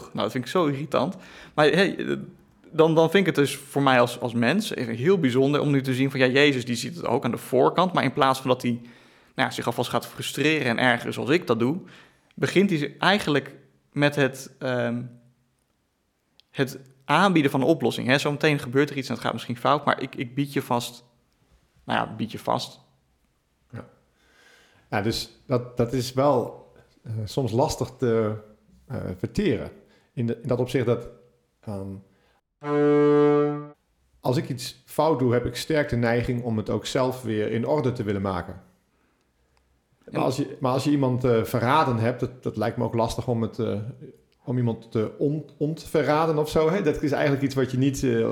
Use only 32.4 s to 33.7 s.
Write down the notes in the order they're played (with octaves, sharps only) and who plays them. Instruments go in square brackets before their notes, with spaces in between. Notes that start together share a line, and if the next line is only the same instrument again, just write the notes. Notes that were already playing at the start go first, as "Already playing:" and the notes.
[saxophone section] D3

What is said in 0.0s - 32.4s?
Nou, dat vind ik zo irritant. Maar hey, dan, dan vind ik het dus voor mij als, als mens heel bijzonder om nu te zien van, ja, Jezus die ziet het ook aan de voorkant, maar in plaats van dat hij nou, zich alvast gaat frustreren en ergeren zoals ik dat doe, begint hij eigenlijk met het, ehm, het aanbieden van een oplossing. Zometeen gebeurt er iets en het gaat misschien fout, maar ik, ik bied je vast. Nou ja, bied je vast. Ja, dus dat, dat is wel eh, soms lastig te eh, verteren. In, de, in dat opzicht dat ehm,